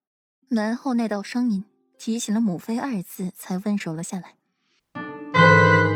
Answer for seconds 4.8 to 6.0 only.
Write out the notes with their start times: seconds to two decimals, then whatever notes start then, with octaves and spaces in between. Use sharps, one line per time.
4.95 D4
5.35 G#2 D#3 E3 C5 F#6 B6